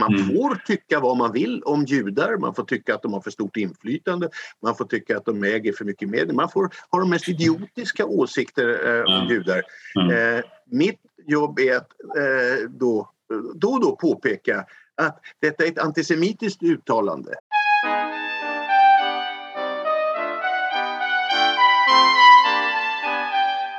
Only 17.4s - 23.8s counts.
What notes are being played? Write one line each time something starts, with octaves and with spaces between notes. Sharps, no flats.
G#5
G#3 B3 D#4
A5
A#3 D4 G4
G5
B3 D4 G4 F#5
G3 C4 D#4 F#4 D5
D#5
A3 D4 F4 E5
F#5
B3 D#4 G4 G5
F#5
A3 D4 F4 G5
B5
A3 C4 F4 C6
B5
A#3 D4 G4 A5
A5
B3 D4 G4 G#5
G5